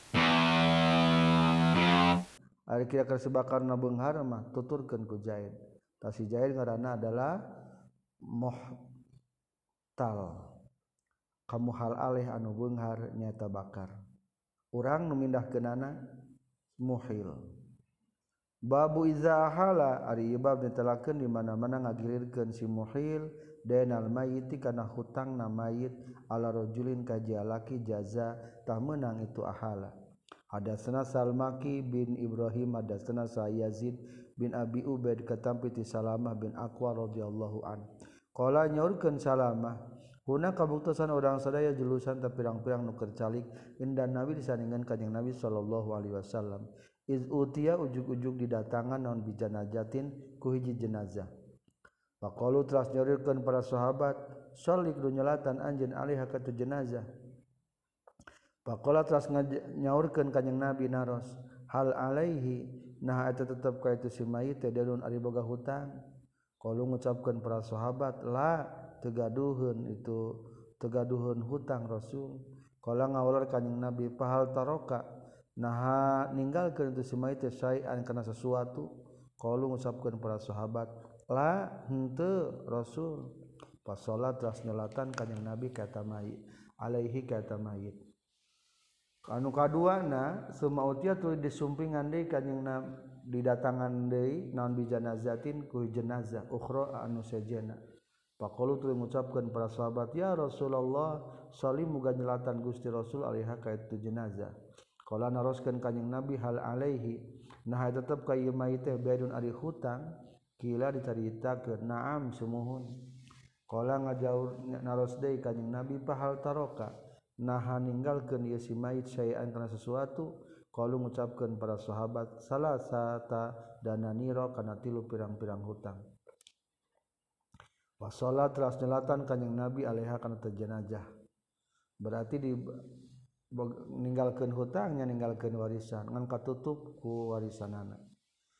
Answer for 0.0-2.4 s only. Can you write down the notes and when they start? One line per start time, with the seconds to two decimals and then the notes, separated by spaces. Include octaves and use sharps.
0.15 E2
1.75 F2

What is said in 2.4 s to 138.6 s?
Ari kira keur sebakar na beunghar mah tuturkeun ku Zaid. Tah si Zaid ngaranna adalah muhtal. Kamu hal alih anu beunghar nyata bakar. Urang nu mindah muhil. Babu izahala ari ibab ditelakeun di mana-mana ngagilirkeun si muhil denal mayit kana hutang na mayit ala rajulin ka jalaki jaza tah menang itu ahala. Hadatsana Salmaki bin Ibrahim hadatsana Sayyazid bin Abi Ubaid katampi ti Salamah bin Aqwa radhiyallahu an. Qala nyaurkeun Salamah Huna kabuktosan orang sadaya julusan tapi pirang-pirang nu kercalik indan Nabi disandingan kanjing Nabi sallallahu alaihi wasallam. Izutia ujug-ujug didatangan non bijanajatin ku hiji jenazah. Faqalu telah nyorirkeun para sahabat, "Shalik dunyalatan anjeun alih ka tu jenazah." Faqala telah nyaurkeun kanjing Nabi naros, "Hal alaihi nah eta tetep ka itu si mayit teh dalun ari boga hutang." Qalu ngucapkeun para sahabat, "La tegaduheun itu tegaduheun hutang Rasul." Qala ngawular kanjing Nabi, "Pahal taroka?" Nah meninggalkan itu sian karena sesuatu kalau mengucapkan para sahabat lahte rasul pas salat tras nyalatan kanyeng nabi kata may Alaihi kata mayit Anukadua semua tu disumpingan de kan yang didatangan de naon bijanazatin ku jenazah ukhra anu sejena. Pakulu tu mengucapkan para sahabat ya Rasulullah salim muga nyelatan Gusti Rasul alaiha ka itu jenazah. Kala naroskeun kanjing Nabi hal alaihi? Nah tetep ka ieu mayit teh baidun ari hutang kila dicaritakeun. Na'am sumuhun. Kala ngajaur naros deui kanjing Nabi pahal taroka? Nah ninggalkeun ieu si mayit syai'an kana sesuatu. Qalu ngucapkeun para sahabat salasata dananiro kana tilu pirang-pirang hutang. Wasolat telah selatan kanjeng Nabi alaiha kana terjenajah. berarti di meninggalkan hutangnya meninggalkan warisan. Ngan katutup ku warisan anak